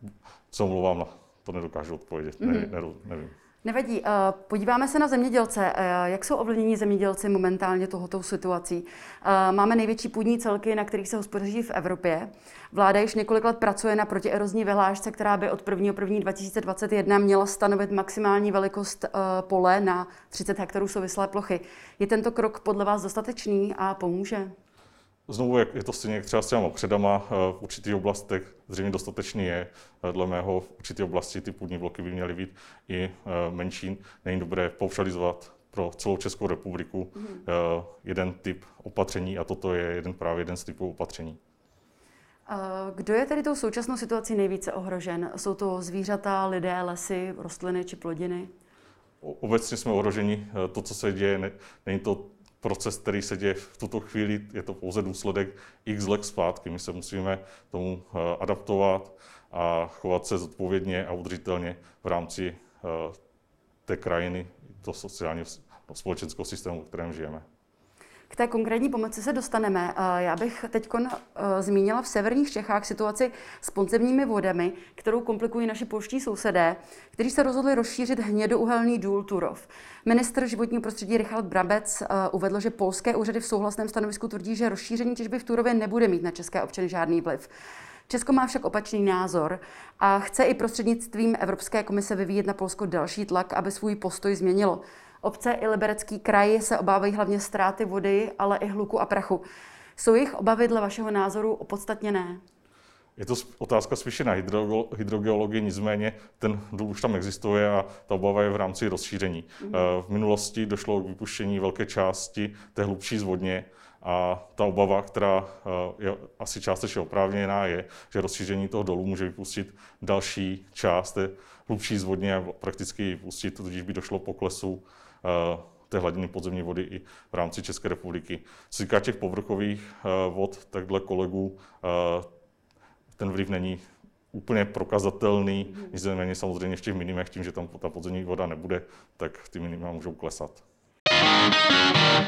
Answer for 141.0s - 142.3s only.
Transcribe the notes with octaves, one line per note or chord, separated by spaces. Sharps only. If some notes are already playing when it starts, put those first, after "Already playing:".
F4 D#5
D#3 G#3
D#4
C#4 F#4
D#3 G3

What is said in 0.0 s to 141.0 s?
co mluvám, to nedokážu odpovědět, mm-hmm. ne, ne, nevím. Nevadí. Eh, podíváme se na zemědělce. Eh, jak jsou ovlivněni zemědělci momentálně tohoto situací? Eh, máme největší půdní celky, na kterých se hospodaří v Evropě. Vláda již několik let pracuje na protierozní vyhlášce, která by od 1.1.2021 měla stanovit maximální velikost pole na 30 hektarů souvislé plochy. Je tento krok podle vás dostatečný a pomůže? Znovu je to stejně jak třeba s těma okředama, eh, v určitých oblastech zřejmě dostatečný je. Eh, dle mého v určité oblasti ty půdní bloky by měly být i eh, menší. Není dobré paušalizovat pro celou Českou republiku mm-hmm. jeden typ opatření a toto je jeden právě jeden z typů opatření. Kdo je tedy tou současnou situací nejvíce ohrožen? Jsou to zvířata, lidé, lesy, rostliny či plodiny? Obecně jsme ohroženi. To, co se děje, není to proces, který se děje v tuto chvíli, je to pouze důsledek x let zpátky. My se musíme tomu adaptovat a chovat se zodpovědně a udržitelně v rámci té krajiny, to sociálního společenského systému, v kterém žijeme. K té konkrétní pomoci se dostaneme. Já bych teď eh, zmínila v severních Čechách situaci s podzemními vodami, kterou komplikují naši polští sousedé, kteří se rozhodli rozšířit hnědouhelný důl Turov. Minister životního prostředí Richard Brabec eh, uvedl, že polské úřady v souhlasném stanovisku tvrdí, že rozšíření těžby v Turově nebude mít na české občany žádný vliv. Česko má však opačný názor a chce i prostřednictvím Evropské komise vyvíjet na Polsko další tlak, aby svůj postoj změnilo. Obce i Liberecký kraj se obávají hlavně ztráty vody, ale i hluku a prachu. Jsou jejich obavy dle vašeho názoru opodstatněné? Je to otázka spíše na hydrogeologii, nicméně ten důl už tam existuje a ta obava je v rámci rozšíření. Mm-hmm. V minulosti došlo k vypuštění velké části té hlubší zvodně a ta obava, která eh, je asi částečně oprávněná, je, že rozšíření toho dolu může vypustit další část té hlubší zvodně a prakticky vypustit, tudíž by došlo poklesu Eh, té hladiny podzemní vody i v rámci České republiky. Co se týká těch povrchových eh, vod, tak dle kolegů eh, ten vliv není úplně prokazatelný, nicméně samozřejmě v těch minimech, tím, že tam ta podzemní voda nebude, tak ty minima můžou klesat.